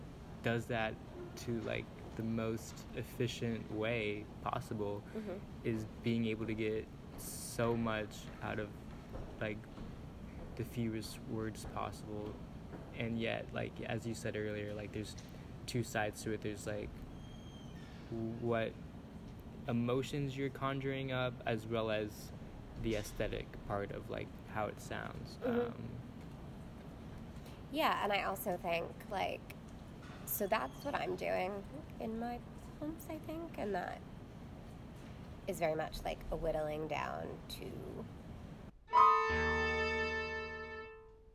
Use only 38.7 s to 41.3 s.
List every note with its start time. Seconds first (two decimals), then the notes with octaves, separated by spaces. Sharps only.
38.93 A4 B5 C6 D#6
39.30 D#2